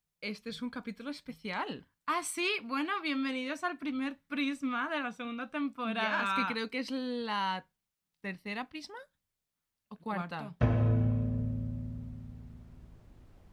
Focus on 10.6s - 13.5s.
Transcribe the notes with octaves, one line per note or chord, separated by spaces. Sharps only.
A1 D2 A2 B3